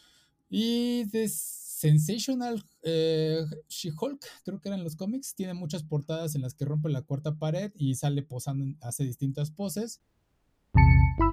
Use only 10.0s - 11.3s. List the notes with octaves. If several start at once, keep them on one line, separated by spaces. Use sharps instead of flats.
A#1 E2 C3 A5 C#7
G1 E4 B5 E6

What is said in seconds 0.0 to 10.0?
Y de Sensational eh, She-Hulk, creo que eran los cómics, tiene muchas portadas en las que rompe la cuarta pared y sale posando, hace distintas poses.